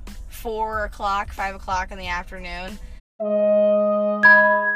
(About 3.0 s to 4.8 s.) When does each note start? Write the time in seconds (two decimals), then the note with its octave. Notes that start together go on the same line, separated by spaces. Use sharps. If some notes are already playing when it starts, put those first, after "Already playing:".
3.22 G#3 D#5
4.23 B5 G#6